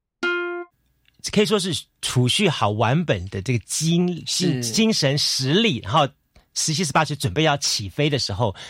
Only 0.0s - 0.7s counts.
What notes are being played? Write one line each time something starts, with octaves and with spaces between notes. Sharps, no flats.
F4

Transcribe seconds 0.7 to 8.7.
可以说是储蓄好完本的这个精是精神实力，然后。十七十八岁准备要起飞的时候，